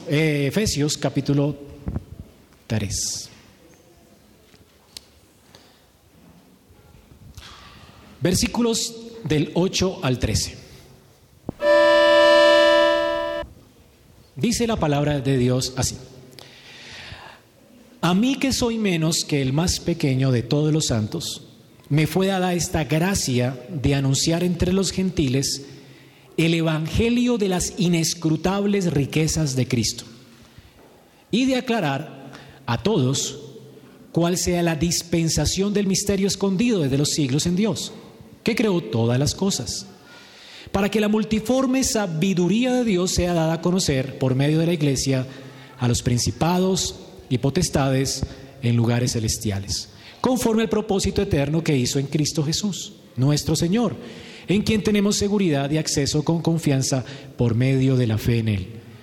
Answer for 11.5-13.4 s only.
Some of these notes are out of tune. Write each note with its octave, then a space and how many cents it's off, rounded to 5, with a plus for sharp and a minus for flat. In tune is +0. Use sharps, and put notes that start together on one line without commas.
E4 +5 D5 +5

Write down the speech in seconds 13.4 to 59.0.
Dice la palabra de Dios así. A mí que soy menos que el más pequeño de todos los santos, me fue dada esta gracia de anunciar entre los gentiles el Evangelio de las inescrutables riquezas de Cristo y de aclarar a todos cuál sea la dispensación del misterio escondido desde los siglos en Dios, que creó todas las cosas, para que la multiforme sabiduría de Dios sea dada a conocer por medio de la iglesia a los principados, y potestades en lugares celestiales, conforme al propósito eterno que hizo en Cristo Jesús, nuestro Señor, en quien tenemos seguridad y acceso con confianza por medio de la fe en Él.